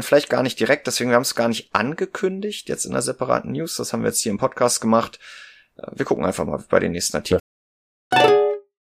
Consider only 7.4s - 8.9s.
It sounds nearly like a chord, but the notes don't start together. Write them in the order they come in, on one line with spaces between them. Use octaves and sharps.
F#5 A5 D5 A4 G#4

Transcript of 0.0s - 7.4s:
Vielleicht gar nicht direkt, deswegen haben wir es gar nicht angekündigt, jetzt in der separaten News. Das haben wir jetzt hier im Podcast gemacht. Wir gucken einfach mal bei den nächsten Artikeln.